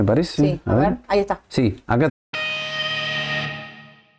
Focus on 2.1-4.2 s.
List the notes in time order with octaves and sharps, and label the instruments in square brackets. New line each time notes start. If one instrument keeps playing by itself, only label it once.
[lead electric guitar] D2 D#5